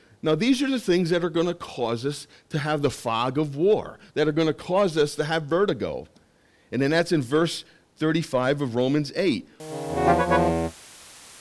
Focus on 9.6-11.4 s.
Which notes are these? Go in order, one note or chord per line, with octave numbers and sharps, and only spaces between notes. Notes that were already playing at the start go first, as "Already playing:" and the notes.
Already playing: D#3
C#3
E2
F#4
F3 F4 G4
B4 C#5
E2
B4 C#5